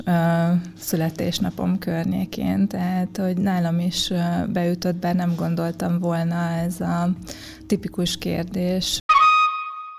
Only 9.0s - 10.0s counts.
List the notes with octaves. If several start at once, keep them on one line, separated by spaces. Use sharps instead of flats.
D#6
C#6
D#6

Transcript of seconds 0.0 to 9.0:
uh, születésnapom környékén, tehát hogy nálam is uh, beütött be, nem gondoltam volna ez a tipikus kérdés,